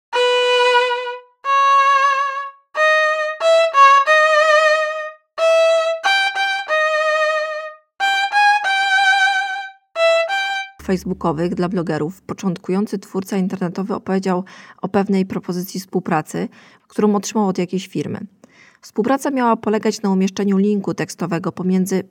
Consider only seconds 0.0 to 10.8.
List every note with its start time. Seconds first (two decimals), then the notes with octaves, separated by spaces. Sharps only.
0.14 B4
1.45 C#5
2.76 D#5
3.41 E5
3.75 C#5
4.07 D#5
5.39 E5
6.04 G5
6.37 G5
6.69 D#5
8.01 G5
8.33 G#5
8.66 G5
9.97 E5
10.30 G5